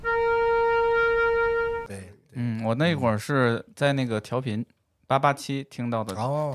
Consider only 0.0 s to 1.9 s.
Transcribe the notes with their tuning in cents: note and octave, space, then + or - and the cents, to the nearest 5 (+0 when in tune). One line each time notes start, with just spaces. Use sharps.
A#4 -10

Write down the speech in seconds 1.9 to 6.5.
对嗯，我那会儿是在那个调频八八七听到的，哦。